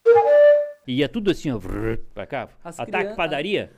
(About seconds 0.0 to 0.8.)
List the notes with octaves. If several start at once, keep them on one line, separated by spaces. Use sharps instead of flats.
A#4
G#5
D5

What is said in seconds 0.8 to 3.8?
ia tudo assim, ó, vrr, pra cá? As Ataque padaria,